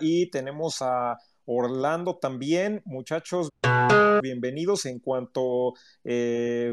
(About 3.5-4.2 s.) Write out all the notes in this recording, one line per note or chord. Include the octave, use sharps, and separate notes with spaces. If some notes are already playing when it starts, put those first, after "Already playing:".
B2
G#3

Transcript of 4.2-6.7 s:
bienvenidos. En cuanto eh,